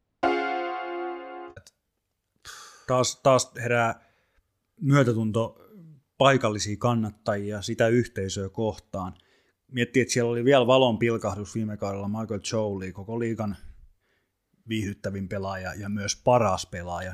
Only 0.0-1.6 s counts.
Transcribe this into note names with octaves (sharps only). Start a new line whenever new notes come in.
C#4 F4 G#4 C5 F5 F#5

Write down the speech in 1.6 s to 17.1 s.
Et taas, taas herää myötätunto paikallisia kannattajia sitä yhteisöä kohtaan. Miettii, että siellä oli vielä valon pilkahdus viime kaudella Michael Jolie, koko liigan viihdyttävin pelaaja ja myös paras pelaaja.